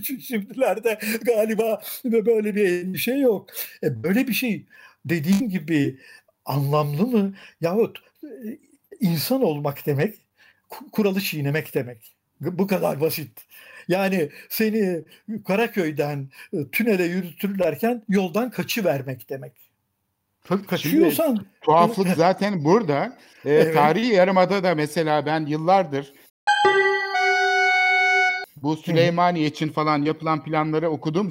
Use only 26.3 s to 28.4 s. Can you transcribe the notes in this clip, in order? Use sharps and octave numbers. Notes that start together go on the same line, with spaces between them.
G#5 G6 G7
G4
F#5